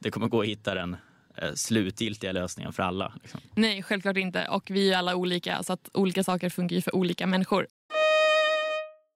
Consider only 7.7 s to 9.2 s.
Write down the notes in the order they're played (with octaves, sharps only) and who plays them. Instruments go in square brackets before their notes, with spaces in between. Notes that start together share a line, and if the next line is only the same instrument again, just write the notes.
[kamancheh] D#5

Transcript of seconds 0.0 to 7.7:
det kommer gå att hitta den eh, slutgiltiga lösningen för alla. Liksom. Nej, självklart inte. Och vi är alla olika, så att olika saker funkar ju för olika människor.